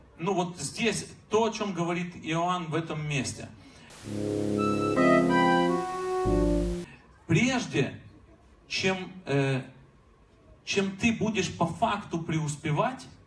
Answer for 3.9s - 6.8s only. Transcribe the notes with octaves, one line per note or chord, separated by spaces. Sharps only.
C#2 G#2
E6
F3 C4 D#5 E5
G5 B5
F#4
G#1 F3 D4